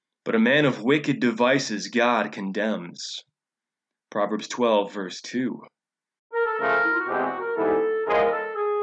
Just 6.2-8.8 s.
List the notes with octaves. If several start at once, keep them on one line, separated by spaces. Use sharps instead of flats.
A#4
A4
C#3 F3 A3 A#4
E4
F4
F#4
E2 B2 G#3 C4 G4
F#4
A#4
G#2 E3 G3 B3 E4 A4
E2 C#3 F3 G#3 A#4
A4
G#4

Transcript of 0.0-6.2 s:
but a man of wicked devices God condemns. Proverbs 12, verse 2.